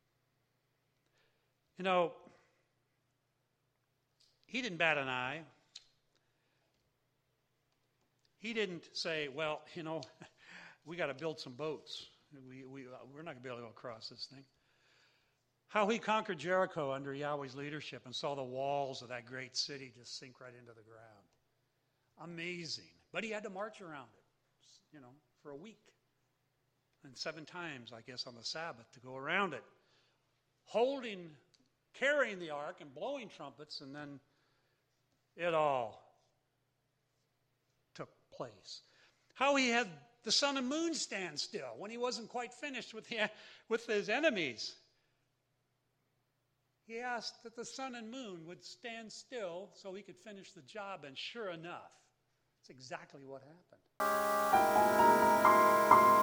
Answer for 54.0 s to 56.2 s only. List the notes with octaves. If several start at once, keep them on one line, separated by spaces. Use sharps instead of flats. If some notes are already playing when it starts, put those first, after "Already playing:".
Already playing: G#3 C#4 G4
G#3 E4 A#4 G5
G#5
A#5
A#5
C6
C6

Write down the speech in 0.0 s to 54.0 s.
You know, he didn't bat an eye he didn't say, well, you know, we got to build some boats. We, we, uh, we're not going to be able to go across this thing. How he conquered Jericho under Yahweh's leadership and saw the walls of that great city just sink right into the ground. Amazing. But he had to march around it, you know, for a week. And seven times, I guess, on the Sabbath to go around it. Holding, carrying the ark and blowing trumpets, and then it all place. How he had the sun and moon stand still when he wasn't quite finished with, the, with his enemies. He asked that the sun and moon would stand still so he could finish the job, and sure enough, that's exactly what happened.